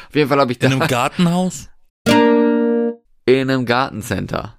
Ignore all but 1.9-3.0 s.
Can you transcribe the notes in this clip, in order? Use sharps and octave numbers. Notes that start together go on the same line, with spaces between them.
A#3 D4 A#4